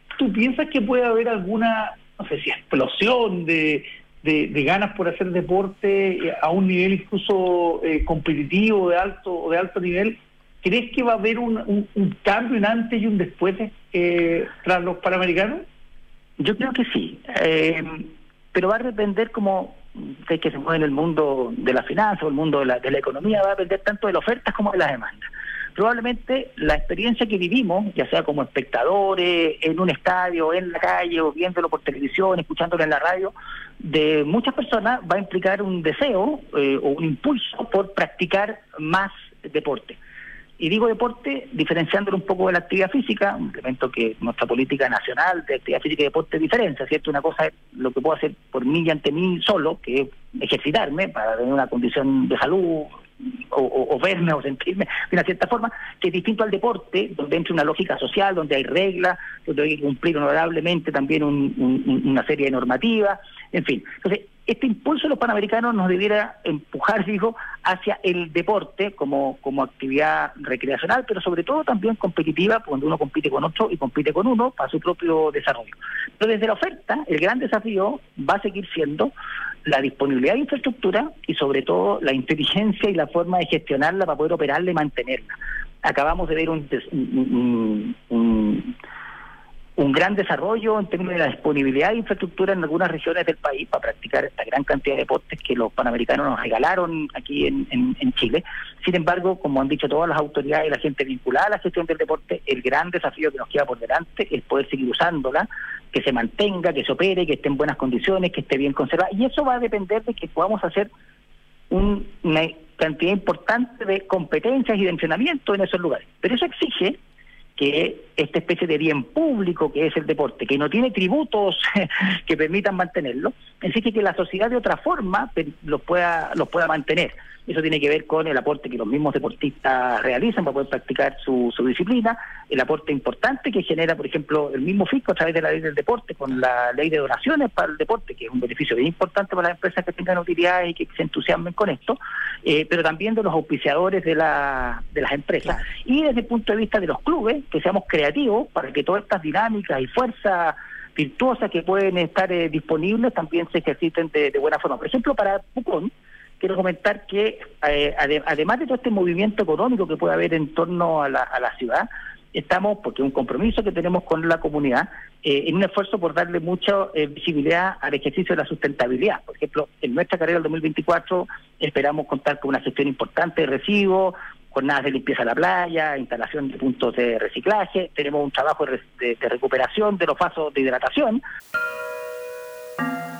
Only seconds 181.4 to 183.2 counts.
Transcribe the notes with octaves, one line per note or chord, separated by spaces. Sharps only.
B4 C#5 D#5 F6
E3 B3 C4 F5